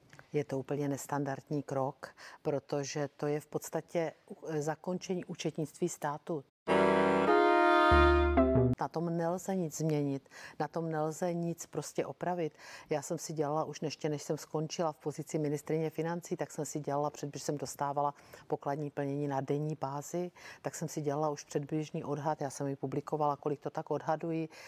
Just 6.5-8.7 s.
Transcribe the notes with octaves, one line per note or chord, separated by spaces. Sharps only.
F#2 E3 G3
D#4 F4 G#4
D2
C4 G4 E5
B2 G4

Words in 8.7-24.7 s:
Na tom nelze nic změnit, na tom nelze nic prostě opravit. Já jsem si dělala už neště, než jsem skončila v pozici ministrině financí, tak jsem si dělala, předběž jsem dostávala pokladní plnění na denní bázi, tak jsem si dělala už předběžný odhad, já jsem ji publikovala, kolik to tak odhaduji.